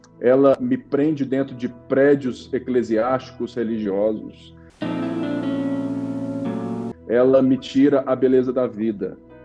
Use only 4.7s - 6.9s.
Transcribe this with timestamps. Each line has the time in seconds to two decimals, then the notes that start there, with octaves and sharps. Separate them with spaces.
4.82 A#2 F3 A3 C4 D#4
5.02 E4
5.23 D4
5.43 C#4
6.45 A#2 F#3 A3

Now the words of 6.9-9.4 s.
ela me tira a beleza da vida.